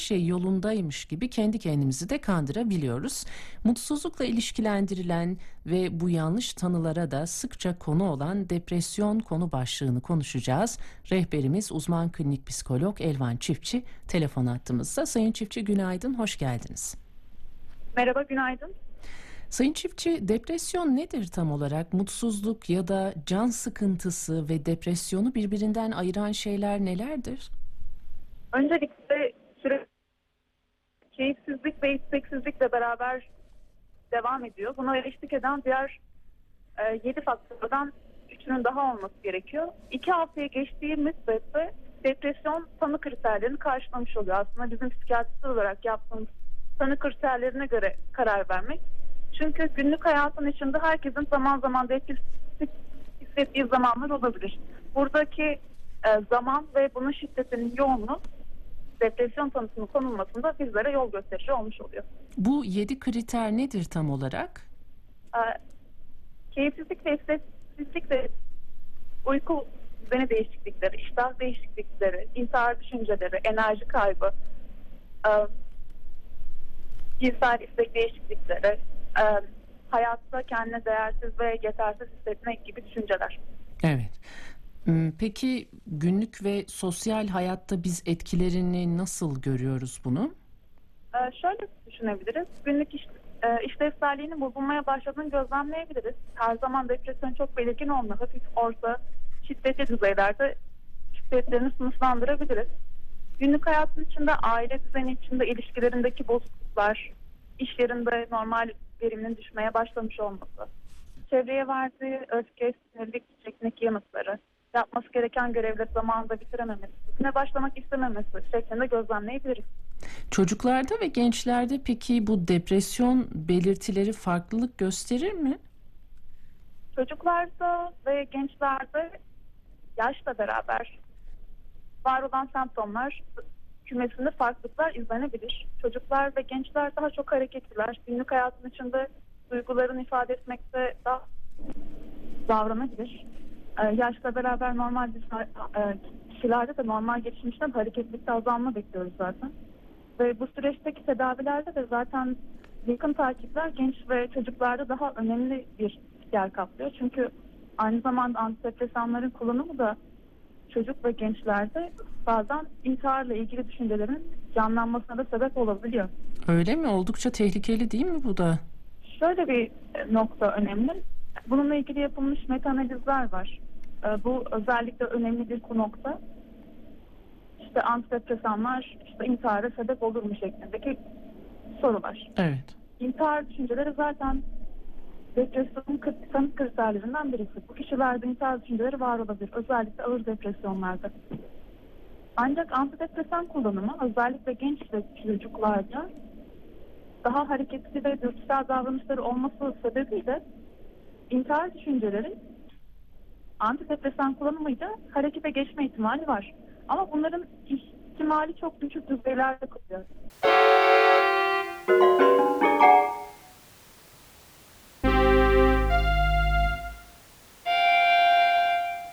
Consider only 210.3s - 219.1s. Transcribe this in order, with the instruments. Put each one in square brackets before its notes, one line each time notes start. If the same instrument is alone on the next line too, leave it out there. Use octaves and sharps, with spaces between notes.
[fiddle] F4 G4 [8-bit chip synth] A4 C#5 F#5
[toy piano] F#4 A#4 C5 D#5
D5 F5 C6
C#4 G4 B4 D5 E5 C6
D4
D4 E4 G#4 A4 D5
G#4 D5 F#5 G#5 A#5 D6
[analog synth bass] G#1 [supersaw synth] C4 G4
[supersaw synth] F5
[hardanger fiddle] F5 G5